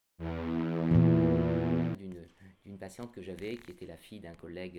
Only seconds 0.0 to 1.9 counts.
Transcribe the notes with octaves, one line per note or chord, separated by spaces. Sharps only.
E2
A#2 E3